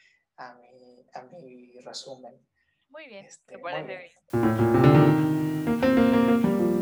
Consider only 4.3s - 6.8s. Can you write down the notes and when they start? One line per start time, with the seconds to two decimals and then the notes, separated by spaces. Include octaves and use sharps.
4.33 A#2
4.43 A2
4.59 A#2
4.74 C3
4.84 D3
4.94 D#3
5.67 A#3
5.83 C4
5.97 A#3
6.13 A#3
6.28 A#3
6.44 G3
6.59 F3